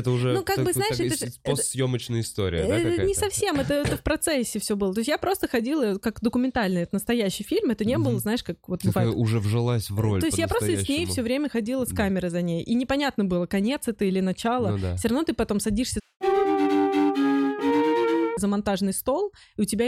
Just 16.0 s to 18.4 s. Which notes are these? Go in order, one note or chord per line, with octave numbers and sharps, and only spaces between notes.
F#4 G4
G#4
D#4
D4
D4 G4
D4
C#4 G#4
C#4 A#4
D4
D#4
F4
E4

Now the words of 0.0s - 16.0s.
это уже ну, как бы, знаешь, это же, постсъемочная история, да, какая-то? Не совсем, это, это в процессе все было. То есть я просто ходила как документальный, это настоящий фильм, это не было, знаешь, как вот Такая бывает. уже вжилась в роль То есть я просто с ней все время ходила с камерой за ней, и непонятно было, конец это или начало. Ну, да. Все равно ты потом садишься